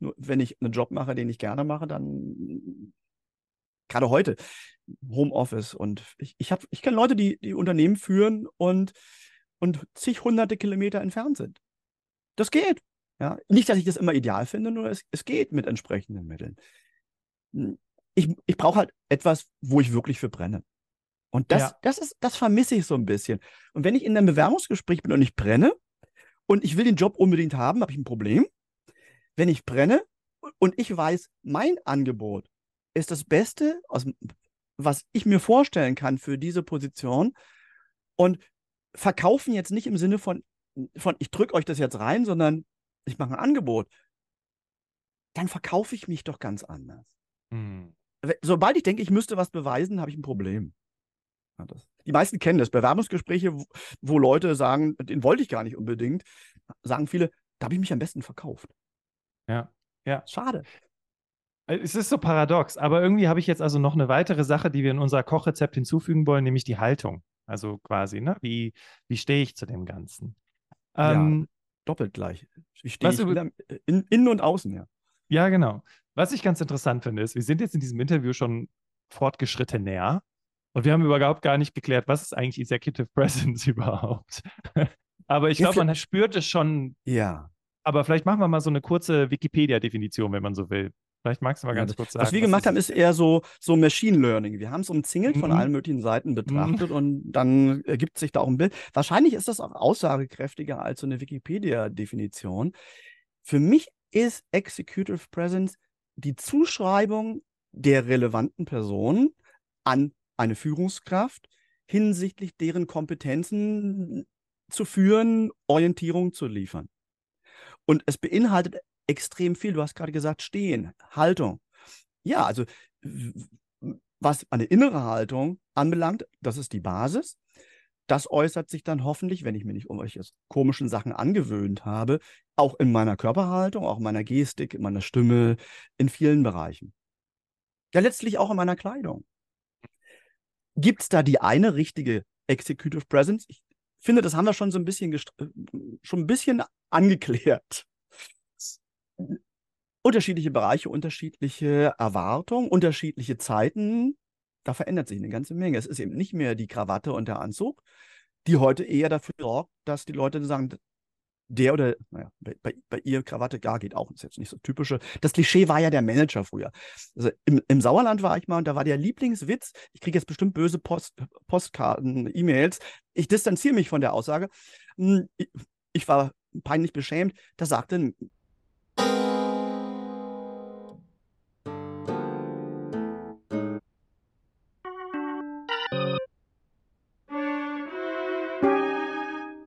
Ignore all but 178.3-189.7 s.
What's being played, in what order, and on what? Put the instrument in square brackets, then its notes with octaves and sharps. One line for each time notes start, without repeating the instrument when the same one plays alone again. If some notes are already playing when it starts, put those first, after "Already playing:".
[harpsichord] G#3 B3 C4 A#4
[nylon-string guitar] G2 D3
D3 F3 G3 A#3 B3 F#4
E2 A3 B3
A2 G#3 D#4
[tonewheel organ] F#4
[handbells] D4
[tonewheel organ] A#4 A#5 B5 [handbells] G5 F#6 A6
[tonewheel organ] C#3 F#3 D#6 [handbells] C5
[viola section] D4 C#5
E4 F#4 C5
[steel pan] C#4 G4 [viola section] D#4 G#5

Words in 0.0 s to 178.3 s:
Nur wenn ich einen Job mache, den ich gerne mache, dann gerade heute Homeoffice und ich, ich habe, ich kenne Leute, die, die Unternehmen führen und, und zig hunderte Kilometer entfernt sind. Das geht. Ja, nicht, dass ich das immer ideal finde, nur es, es geht mit entsprechenden Mitteln. Ich, ich brauche halt etwas, wo ich wirklich für brenne. Und das, ja. das ist, das vermisse ich so ein bisschen. Und wenn ich in einem Bewerbungsgespräch bin und ich brenne und ich will den Job unbedingt haben, habe ich ein Problem. Wenn ich brenne und ich weiß, mein Angebot ist das Beste, aus, was ich mir vorstellen kann für diese Position und verkaufen jetzt nicht im Sinne von, von ich drücke euch das jetzt rein, sondern ich mache ein Angebot, dann verkaufe ich mich doch ganz anders. Mhm. Sobald ich denke, ich müsste was beweisen, habe ich ein Problem. Ja, die meisten kennen das. Bewerbungsgespräche, wo, wo Leute sagen, den wollte ich gar nicht unbedingt, sagen viele, da habe ich mich am besten verkauft. Ja, ja. Schade. Äh, es ist so paradox, aber irgendwie habe ich jetzt also noch eine weitere Sache, die wir in unser Kochrezept hinzufügen wollen, nämlich die Haltung. Also quasi, ne? Wie, wie stehe ich zu dem Ganzen? Ähm, ja, doppelt gleich. Wie stehe ich über, in, innen und außen, ja. Ja, genau. Was ich ganz interessant finde, ist, wir sind jetzt in diesem Interview schon fortgeschritten näher und wir haben überhaupt gar nicht geklärt, was ist eigentlich Executive Presence überhaupt. aber ich glaube, man spürt es schon. Ja. Aber vielleicht machen wir mal so eine kurze Wikipedia-Definition, wenn man so will. Vielleicht magst du mal ganz kurz sagen. Was wir gemacht was haben, ist eher so, so Machine Learning. Wir haben es umzingelt mhm. von allen möglichen Seiten betrachtet mhm. und dann ergibt sich da auch ein Bild. Wahrscheinlich ist das auch aussagekräftiger als so eine Wikipedia-Definition. Für mich ist Executive Presence die Zuschreibung der relevanten Person an eine Führungskraft hinsichtlich deren Kompetenzen zu führen, Orientierung zu liefern. Und es beinhaltet extrem viel. Du hast gerade gesagt, stehen, Haltung. Ja, also was eine innere Haltung anbelangt, das ist die Basis. Das äußert sich dann hoffentlich, wenn ich mir nicht irgendwelche komischen Sachen angewöhnt habe, auch in meiner Körperhaltung, auch in meiner Gestik, in meiner Stimme, in vielen Bereichen. Ja, letztlich auch in meiner Kleidung. Gibt es da die eine richtige Executive Presence? Ich finde, das haben wir schon so ein bisschen schon ein bisschen angeklärt unterschiedliche Bereiche, unterschiedliche Erwartungen, unterschiedliche Zeiten. Da verändert sich eine ganze Menge. Es ist eben nicht mehr die Krawatte und der Anzug, die heute eher dafür sorgt, dass die Leute sagen, der oder, naja, bei, bei, ihr Krawatte gar geht auch, ist jetzt nicht so typische. Das Klischee war ja der Manager früher. Also im, im Sauerland war ich mal und da war der Lieblingswitz, ich kriege jetzt bestimmt böse Post, Postkarten, E-Mails, ich distanziere mich von der Aussage. Hm, ich, war peinlich beschämt, da sagte